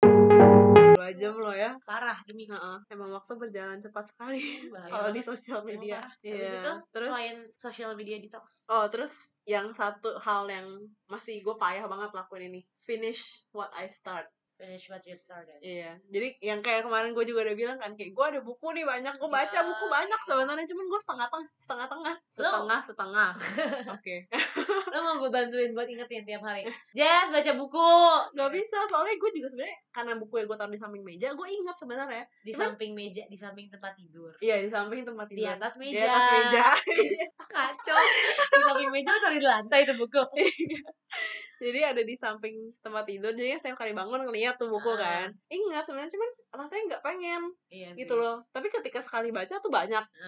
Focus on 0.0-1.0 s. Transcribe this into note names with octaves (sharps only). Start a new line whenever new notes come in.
G#2 G3 A#3 G#4
G#4
G#2 G3 A#3 G4
E3 G#4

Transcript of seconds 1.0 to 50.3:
dua jam loh ya. Parah, demi Heeh. Emang waktu berjalan cepat sekali bahaya. kalau di sosial media. parah. Iya. Habis itu, terus selain social media detox. Oh, terus yang satu hal yang masih gue payah banget lakuin ini. Finish what I start. Finish what you started. Iya. Jadi yang kayak kemarin gue juga udah bilang kan kayak gue ada buku nih banyak gue baca Iya. buku banyak sebenarnya cuman gue setengah tengah setengah tengah setengah setengah. Oke. Lo mau gue bantuin buat ingetin tiap hari. Jess, baca buku. Gak bisa soalnya gue juga sebenarnya karena buku yang gue taruh di samping meja gue ingat sebenarnya. Di Cuman- samping meja, di samping tempat tidur. Iya di samping tempat Di tidur. atas Di meja. atas meja. Kacau. di samping meja atau di lantai itu buku. jadi ada di samping tempat tidur jadi setiap kali bangun ngeliat ingat tuh buku Ah. kan ingat sebenarnya cuman rasanya nggak pengen Iya gitu loh tapi ketika sekali baca tuh banyak Ah.